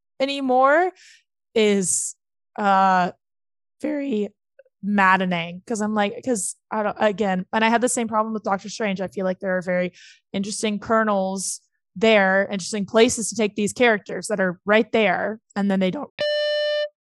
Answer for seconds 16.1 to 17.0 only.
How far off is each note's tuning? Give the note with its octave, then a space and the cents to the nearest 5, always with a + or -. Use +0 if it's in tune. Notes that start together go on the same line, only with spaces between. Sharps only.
D5 +25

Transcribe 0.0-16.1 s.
anymore is uh very maddening because I'm like because I don't again and I had the same problem with Doctor Strange. I feel like there are very interesting kernels there, interesting places to take these characters that are right there, and then they don't